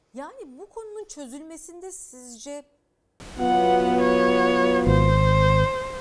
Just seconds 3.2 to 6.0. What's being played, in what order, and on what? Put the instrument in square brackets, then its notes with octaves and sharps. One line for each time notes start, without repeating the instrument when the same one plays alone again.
[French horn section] F#3 B3 F4 [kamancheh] F#5
[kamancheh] C#5
[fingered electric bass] G#1 [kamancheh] C5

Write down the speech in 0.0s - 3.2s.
Yani bu konunun çözülmesinde sizce